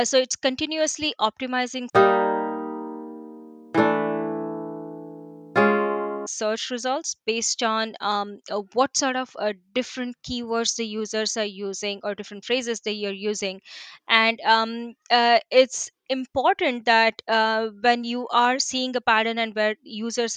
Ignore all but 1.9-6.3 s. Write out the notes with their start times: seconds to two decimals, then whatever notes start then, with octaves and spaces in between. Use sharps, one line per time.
1.95 G3 A#3 D#4 G4
3.74 E3 A3 D4
5.56 G#3 C#4 F4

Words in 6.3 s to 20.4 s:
search results based on um, uh, what sort of uh, different keywords the users are using or different phrases they are using and um, uh, it's important that uh, when you are seeing a pattern and where users